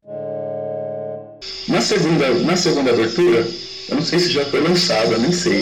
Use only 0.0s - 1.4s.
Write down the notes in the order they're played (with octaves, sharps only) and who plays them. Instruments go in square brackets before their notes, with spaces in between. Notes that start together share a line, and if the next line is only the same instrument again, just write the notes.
[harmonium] A2 D3 G#3